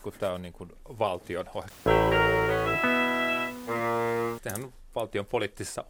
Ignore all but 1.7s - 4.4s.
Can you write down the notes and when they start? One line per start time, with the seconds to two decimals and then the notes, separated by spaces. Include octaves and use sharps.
1.86 A1 F#3 A3 E4 G4
2.10 F#3 A#4
2.49 B3 C#4
2.66 B2 E4 E5
2.84 B3
3.67 A#2